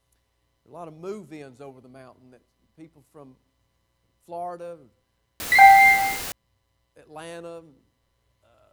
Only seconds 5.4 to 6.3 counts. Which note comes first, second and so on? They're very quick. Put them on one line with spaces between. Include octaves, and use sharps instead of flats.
B6 C7 G5